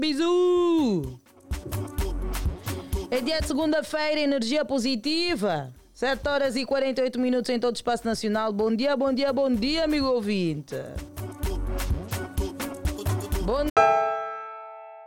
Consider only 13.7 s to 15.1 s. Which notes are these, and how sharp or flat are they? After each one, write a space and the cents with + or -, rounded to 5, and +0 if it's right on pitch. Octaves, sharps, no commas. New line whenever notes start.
A4 +0 E5 +0 G5 +35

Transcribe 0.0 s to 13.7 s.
bisu. É dia de segunda-feira, energia positiva. 7 horas e 48 minutos em todo o espaço nacional. Bom dia, bom dia, bom dia, amigo ouvinte. Bom